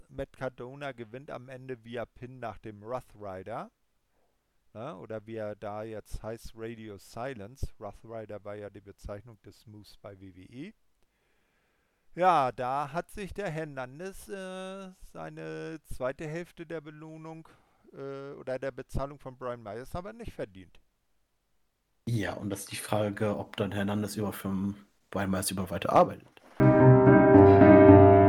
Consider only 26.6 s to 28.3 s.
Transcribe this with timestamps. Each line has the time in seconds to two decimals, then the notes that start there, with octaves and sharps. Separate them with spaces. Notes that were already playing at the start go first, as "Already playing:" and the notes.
Already playing: C3 G3 D#4
26.80 C3
27.07 G3 D#4
27.34 G2
27.61 G3 D#4
27.88 G2